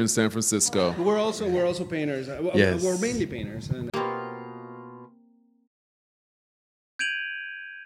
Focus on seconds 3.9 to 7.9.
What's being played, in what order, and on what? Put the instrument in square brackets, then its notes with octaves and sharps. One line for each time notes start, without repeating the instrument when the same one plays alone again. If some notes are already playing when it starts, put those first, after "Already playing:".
[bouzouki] B2 F4 [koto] A#3 C4 [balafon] G4
[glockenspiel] G6 G#6 D7 D#7 F7 F#7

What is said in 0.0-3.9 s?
in San Francisco. We're also we're also painters. Yes. We're mainly painters, and